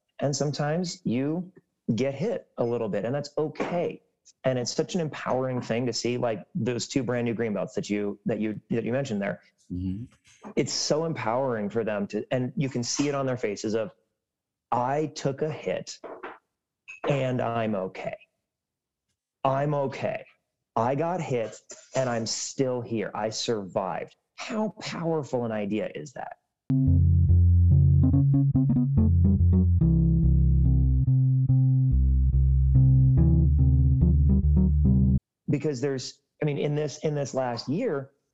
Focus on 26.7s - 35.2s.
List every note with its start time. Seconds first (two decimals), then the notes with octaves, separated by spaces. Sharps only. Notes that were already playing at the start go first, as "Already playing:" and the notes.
Already playing: C#3 C4
26.87 F2
27.29 F2
27.71 C#3
28.03 C4
28.13 C#3 C#4
28.34 C#4
28.54 C#3 C4
28.69 A#3
28.76 B3
28.97 F2 A3
29.24 G3
29.39 F2
29.53 F#3
29.81 C2 E3
30.23 C2
30.65 C3
31.07 C3
31.49 C3
31.91 C2
32.33 C2
32.75 C3
33.17 D2 E3
33.59 C3
34.01 D2 F3
34.29 G3
34.43 D2
34.57 F#3
34.85 C3 G3